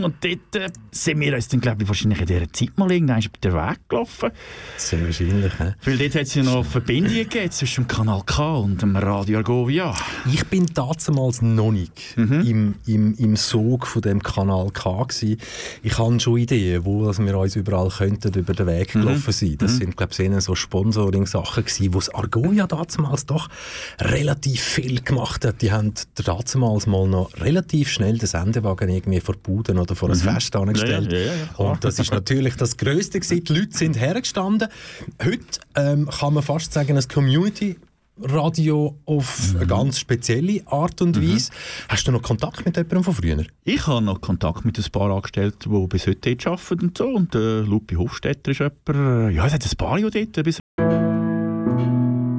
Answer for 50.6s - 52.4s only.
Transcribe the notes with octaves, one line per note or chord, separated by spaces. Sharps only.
A2 E3 E4
B2